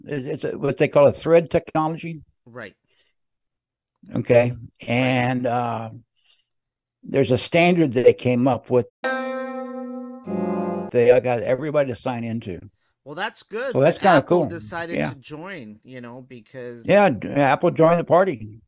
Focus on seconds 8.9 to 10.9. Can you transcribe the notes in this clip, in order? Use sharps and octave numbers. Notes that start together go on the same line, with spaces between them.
B3 C4
G2 F3 F#3 G#3